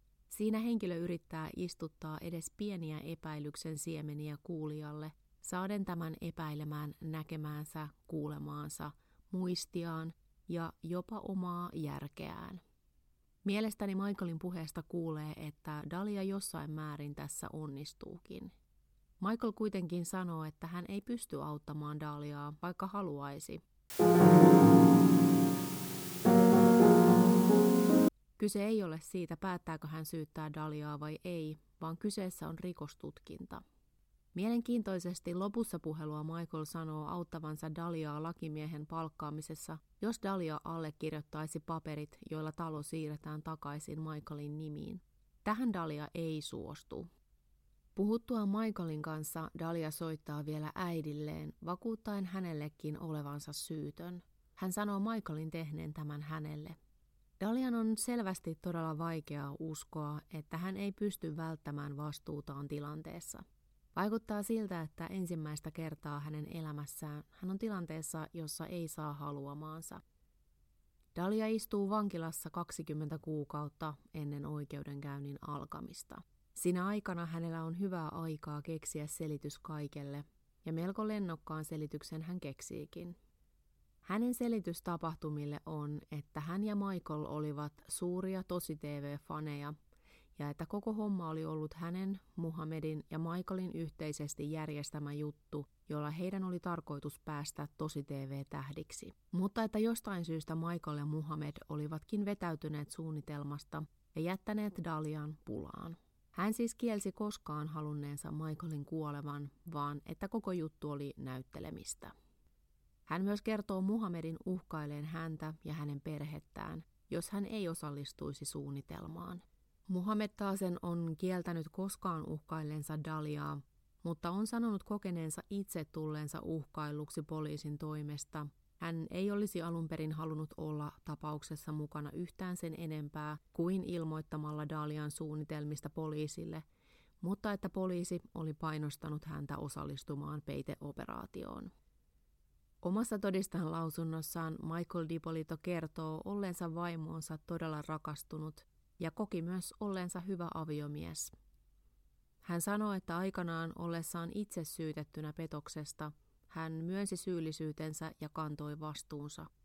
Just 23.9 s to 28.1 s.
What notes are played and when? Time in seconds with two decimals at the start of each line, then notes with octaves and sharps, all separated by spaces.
23.99 F3 G#3
24.15 F3
24.20 D#3 F#3
24.41 C#3 F3
24.61 A#2 C#3
26.25 F#3 A#3
26.53 F#3 A#3
26.80 F3 G#3
27.07 F#3 A#3
27.48 G#3 C4
27.89 C4 D#4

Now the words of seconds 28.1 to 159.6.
Kyse ei ole siitä, päättääkö hän syyttää Daliaa vai ei, vaan kyseessä on rikostutkinta. Mielenkiintoisesti lopussa puhelua Michael sanoo auttavansa Daliaa lakimiehen palkkaamisessa, jos Dalia allekirjoittaisi paperit, joilla talo siirretään takaisin Michaelin nimiin. Tähän Dalia ei suostu. Puhuttua Michaelin kanssa Dalia soittaa vielä äidilleen, vakuuttaen hänellekin olevansa syytön. Hän sanoo Michaelin tehneen tämän hänelle. Dalian on selvästi todella vaikeaa uskoa, että hän ei pysty välttämään vastuutaan tilanteessa– Vaikuttaa siltä, että ensimmäistä kertaa hänen elämässään hän on tilanteessa, jossa ei saa haluamaansa. Dalia istuu vankilassa 20 kuukautta ennen oikeudenkäynnin alkamista. Siinä aikana hänellä on hyvää aikaa keksiä selitys kaikelle, ja melko lennokkaan selityksen hän keksiikin. Hänen selitys tapahtumille on, että hän ja Michael olivat suuria tosi-TV-faneja ja että koko homma oli ollut hänen, Muhammedin ja Michaelin yhteisesti järjestämä juttu, jolla heidän oli tarkoitus päästä tosi-TV-tähdiksi. Mutta että jostain syystä Michael ja Muhammed olivatkin vetäytyneet suunnitelmasta ja jättäneet Dalian pulaan. Hän siis kielsi koskaan halunneensa Michaelin kuolevan, vaan että koko juttu oli näyttelemistä. Hän myös kertoo Muhammedin uhkaileen häntä ja hänen perhettään, jos hän ei osallistuisi suunnitelmaan. Muhammed taasen on kieltänyt koskaan uhkaillensa Daliaa, mutta on sanonut kokeneensa itse tulleensa uhkailluksi poliisin toimesta. Hän ei olisi alun perin halunnut olla tapauksessa mukana yhtään sen enempää kuin ilmoittamalla Dalian suunnitelmista poliisille, mutta että poliisi oli painostanut häntä osallistumaan peiteoperaatioon. Omassa todistan lausunnossaan Michael Dipolito kertoo olleensa vaimoonsa todella rakastunut ja koki myös olleensa hyvä aviomies. Hän sanoi, että aikanaan ollessaan itse syytettynä petoksesta hän myönsi syyllisyytensä ja kantoi vastuunsa,